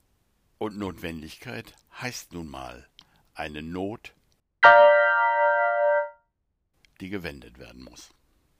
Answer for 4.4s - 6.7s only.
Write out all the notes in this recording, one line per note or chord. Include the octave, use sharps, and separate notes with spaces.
D5 F5 A#5 F6 G6 B6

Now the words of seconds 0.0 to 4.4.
Und Notwendigkeit heißt nun mal eine Not,